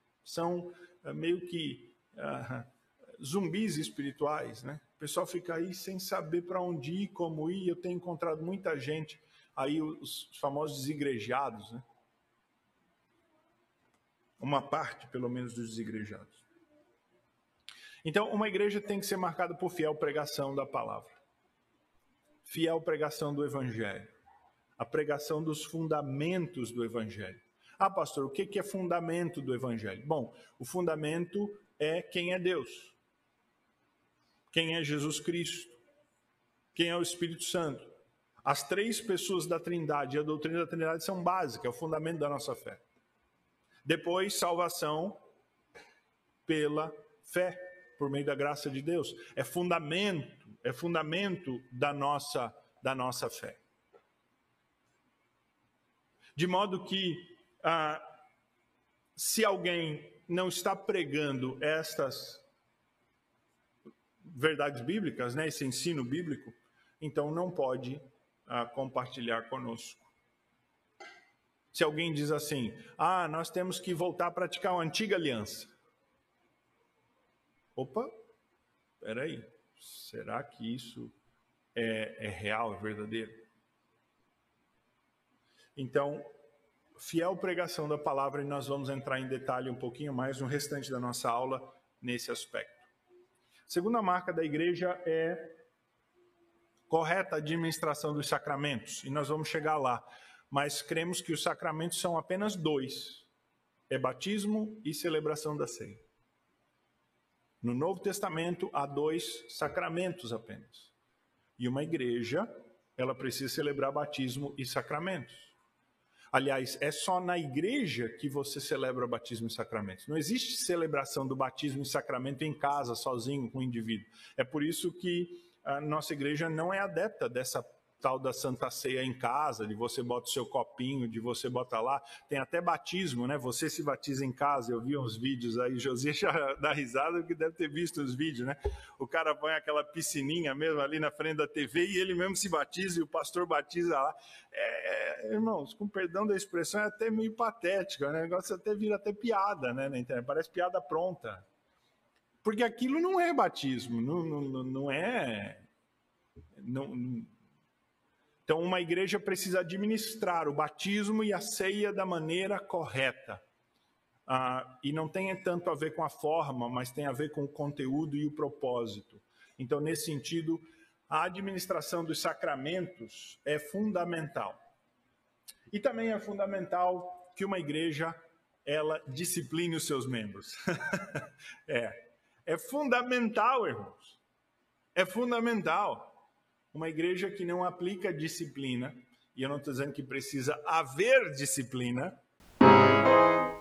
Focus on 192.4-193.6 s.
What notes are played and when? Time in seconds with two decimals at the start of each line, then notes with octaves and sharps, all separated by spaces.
192.61 G#2 C3 E3 G#3 C#4 E4 G#4
193.00 E3 C4 D#4 G#4 C5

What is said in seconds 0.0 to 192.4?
São ah, meio que ah, zumbis espirituais, né? O pessoal fica aí sem saber para onde ir, como ir. Eu tenho encontrado muita gente aí, os famosos desigrejados, né? Uma parte, pelo menos, dos desigrejados. Então, uma igreja tem que ser marcada por fiel pregação da palavra, fiel pregação do evangelho, a pregação dos fundamentos do evangelho. Ah, pastor, o que é fundamento do evangelho? Bom, o fundamento é quem é Deus quem é Jesus Cristo, quem é o Espírito Santo. As três pessoas da Trindade e a doutrina da Trindade são básicas, é o fundamento da nossa fé. Depois, salvação pela fé, por meio da graça de Deus. É fundamento, é fundamento da nossa, da nossa fé. De modo que, ah, se alguém não está pregando estas verdades bíblicas, né, esse ensino bíblico, então não pode ah, compartilhar conosco. Se alguém diz assim, ah, nós temos que voltar a praticar uma antiga aliança. Opa, peraí, será que isso é, é real, é verdadeiro? Então, fiel pregação da palavra, e nós vamos entrar em detalhe um pouquinho mais no restante da nossa aula nesse aspecto. Segunda marca da igreja é correta administração dos sacramentos, e nós vamos chegar lá. Mas cremos que os sacramentos são apenas dois: é batismo e celebração da ceia. No Novo Testamento há dois sacramentos apenas. E uma igreja, ela precisa celebrar batismo e sacramentos. Aliás, é só na igreja que você celebra batismo e sacramentos. Não existe celebração do batismo e sacramento em casa, sozinho, com o indivíduo. É por isso que a nossa igreja não é adepta dessa tal da Santa Ceia em casa, de você bota o seu copinho, de você bota lá. Tem até batismo, né? Você se batiza em casa. Eu vi uns vídeos aí, Josias já dá risada porque deve ter visto os vídeos, né? O cara põe aquela piscininha mesmo ali na frente da TV e ele mesmo se batiza e o pastor batiza lá. É, é, irmãos, com perdão da expressão, é até meio patético, né? O negócio até vira até piada, né? Na internet. Parece piada pronta. Porque aquilo não é batismo, não, não, não é. Não, então, uma igreja precisa administrar o batismo e a ceia da maneira correta. Ah, e não tem tanto a ver com a forma, mas tem a ver com o conteúdo e o propósito. Então, nesse sentido, a administração dos sacramentos é fundamental. E também é fundamental que uma igreja ela discipline os seus membros. é, é fundamental, irmãos. É fundamental. Uma igreja que não aplica disciplina, e eu não estou dizendo que precisa haver disciplina,